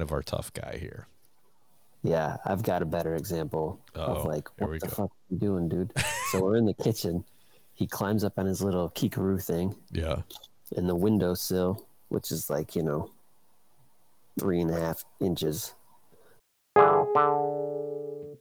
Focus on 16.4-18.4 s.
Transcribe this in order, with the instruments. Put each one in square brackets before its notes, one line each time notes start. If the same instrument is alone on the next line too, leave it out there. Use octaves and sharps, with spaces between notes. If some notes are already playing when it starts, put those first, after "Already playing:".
[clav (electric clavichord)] G2 D3 E3 [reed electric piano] G#4
[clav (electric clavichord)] D3